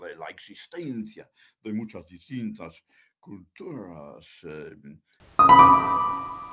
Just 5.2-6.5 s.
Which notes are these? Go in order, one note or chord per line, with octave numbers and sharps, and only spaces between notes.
D#6
B5
D6